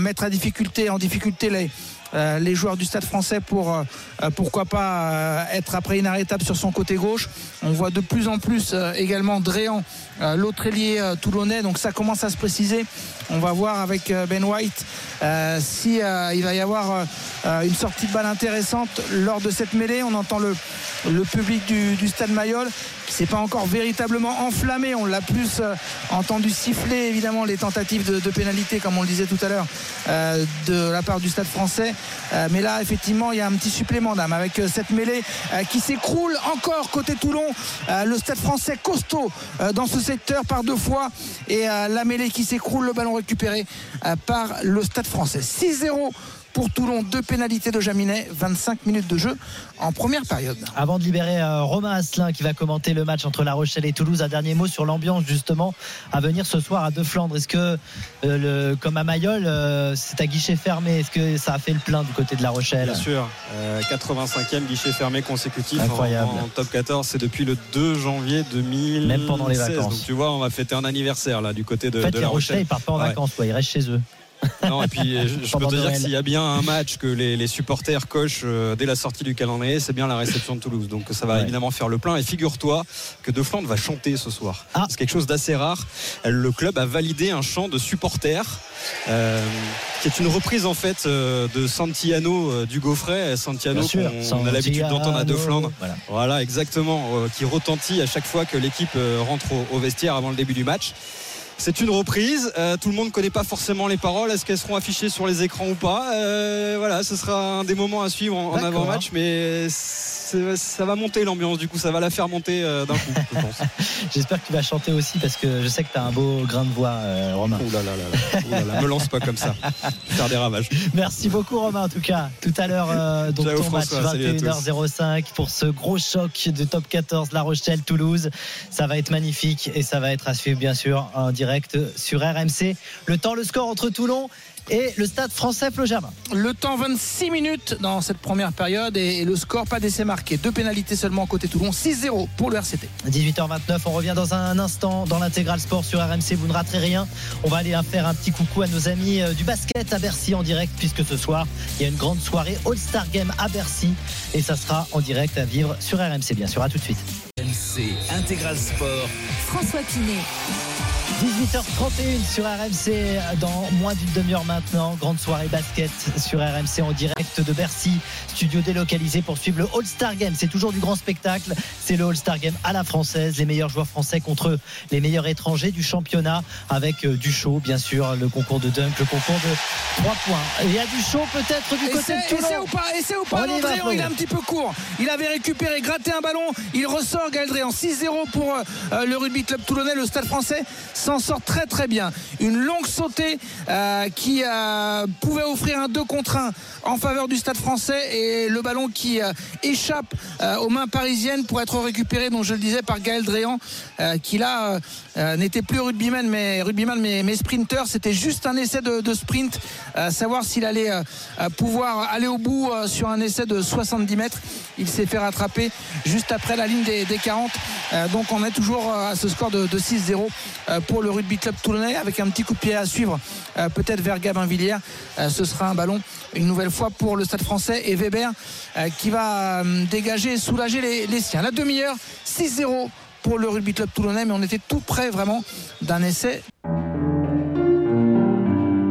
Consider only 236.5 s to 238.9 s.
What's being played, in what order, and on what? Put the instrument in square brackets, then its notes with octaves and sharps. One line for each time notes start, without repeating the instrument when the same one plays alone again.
[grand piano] E2
D3
D4
F4
A#2
G3
G2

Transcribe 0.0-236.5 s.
mettre à difficulté, en difficulté les euh, les joueurs du Stade Français pour euh, euh, pourquoi pas être après inarrêtable sur son côté gauche. On voit de plus en plus également Dréan, l'autre ailier toulonnais. Donc ça commence à se préciser. On va voir avec Ben White si il va y avoir une sortie de balle intéressante lors de cette mêlée. On entend le, le public du, Stade Mayol qui s'est pas encore véritablement enflammé. On l'a plus entendu siffler évidemment les tentatives de, de pénalité comme on le disait tout à l'heure de la part du Stade Français. Euh, mais là effectivement il y a un petit supplément d'âme avec euh, cette mêlée euh, qui s'écroule encore côté Toulon. Le Stade Français costaud dans ce secteur par deux fois et la mêlée qui s'écroule, le ballon récupéré par le Stade Français. 6-0 pour Toulon, deux pénalités de Jaminet, 25 minutes de jeu en première période. Avant de libérer euh, Romain Asselin qui va commenter le match entre La Rochelle et Toulouse, un dernier mot sur l'ambiance justement à venir ce soir à De Flandre. Est-ce que, euh, le, comme à Mayol, euh, c'est à guichet fermé? Est-ce que ça a fait le plein du côté de La Rochelle? Bien sûr, Euh, 85e guichet fermé consécutif en- Incroyable. En, top 14, c'est depuis le 2 janvier 2016. Même pendant les vacances. Donc tu vois, on va fêter un anniversaire là du côté de, En fait, de les la Rochelais, Rochelle. ils partent pas en Ouais. vacances, quoi. ils restent chez eux. Non, et puis je, je peux te dire que s'il y a bien un match que les, les supporters cochent euh, dès la sortie du calendrier, c'est bien la réception de Toulouse. Donc ça va Ouais. évidemment faire le plein. Et figure-toi que De Flandre va chanter ce soir. Ah. C'est quelque chose d'assez rare. Le club a validé un chant de supporters, euh, qui est une reprise en fait euh, de Santiano du Gaufret. Santiano qu'on a l'habitude d'entendre à De Flandre. Voilà. Voilà, exactement, qui retentit à chaque fois que l'équipe rentre au, au vestiaire avant le début du match. C'est une reprise. euh, tout le monde ne connaît pas forcément les paroles. Est-ce qu'elles seront affichées sur les écrans ou pas Euh, Voilà, ce sera un des moments à suivre en, avant-match, mais ça va monter l'ambiance. Du coup, ça va la faire monter euh, d'un coup, je pense. J'espère que tu vas chanter aussi parce que je sais que tu as un beau grain de voix, euh, Romain. Ouh là là là là. Ouh là là, me lance pas comme ça. Faire des ravages. Merci beaucoup Romain en tout cas. Tout à l'heure euh, donc Ciao, ton match François, salut à tous. 21h05 pour ce gros choc de top 14 La Rochelle Toulouse. Ça va être magnifique et ça va être à suivre bien sûr en direct sur RMC. Le temps, le score entre Toulon et le stade français Flo Germain. Le temps 26 minutes dans cette première période et, et le score pas d'essai marqué. Deux pénalités seulement côté Toulon. 6-0 pour le RCT. 18h29, on revient dans un instant dans l'intégral sport sur RMC. Vous ne raterez rien. On va aller faire un petit coucou à nos amis euh, du basket à Bercy en direct, puisque ce soir, il y a une grande soirée All-Star Game à Bercy. Et ça sera en direct à vivre sur RMC, bien sûr. À tout de suite. RMC Intégral Sport. François Pinet. 18h31 sur RMC dans moins d'une demi-heure maintenant. Grande soirée basket sur RMC en direct de Bercy. Studio délocalisé pour suivre le All-Star Game. C'est toujours du grand spectacle. C'est le All-Star Game à la française. Les meilleurs joueurs français contre les meilleurs étrangers du championnat avec euh, du show, bien sûr. Le concours de dunk, le concours de 3 points. Il y a du show peut-être du côté de Toulon. essai ou pas Essai ou pas il est un petit peu court. Il avait récupéré, gratté un ballon. Il ressort Galdréan. 6-0 pour euh, le rugby club toulonnais. Le stade français s'en sort très très bien. Une longue sautée euh, qui euh, pouvait offrir un 2 contre 1 en faveur du stade français et le ballon qui euh, échappe aux mains parisiennes pour être récupéré, donc je le disais, par Gaël Dréan, qui là n'était plus rugbyman mais rugbyman mais, mais sprinter. C'était juste un essai de sprint, euh, savoir s'il allait euh, pouvoir aller au bout euh, sur un essai de 70 mètres. Il s'est fait rattraper juste après la ligne des, des 40. Euh, donc on est toujours à ce score de, de 6-0 euh, pour le rugby club toulonnais avec un petit coup de pied à suivre peut-être vers Gabin Villiers. Euh, ce sera un ballon une nouvelle fois pour le stade français et Weber qui va dégager et soulager les siens. La demi-heure 6-0 pour le rugby club toulonnais mais on était tout près vraiment d'un essai